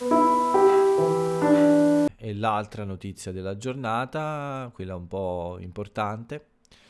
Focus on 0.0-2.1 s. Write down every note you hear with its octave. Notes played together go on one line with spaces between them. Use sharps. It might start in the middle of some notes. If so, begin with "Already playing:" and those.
Already playing: B3
E4
G4
E3
D4